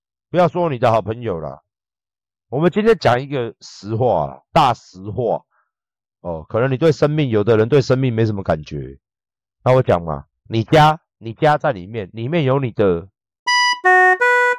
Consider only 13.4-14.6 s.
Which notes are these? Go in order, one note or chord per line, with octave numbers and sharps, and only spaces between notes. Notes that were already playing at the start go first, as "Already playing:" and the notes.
B5
F#4
B4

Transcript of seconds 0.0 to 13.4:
不要说你的好朋友了。我们今天讲一个实话，大实话哦。可能你对生命，有的人对生命没什么感觉。那我讲嘛，你家，你家在里面，里面有你的